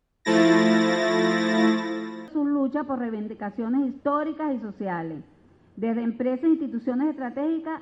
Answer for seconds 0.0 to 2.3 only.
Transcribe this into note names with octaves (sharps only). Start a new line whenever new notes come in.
F3 A3 E4 A6 A#6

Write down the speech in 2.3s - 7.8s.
sus luchas por reivindicaciones históricas y sociales, desde empresas e instituciones estratégicas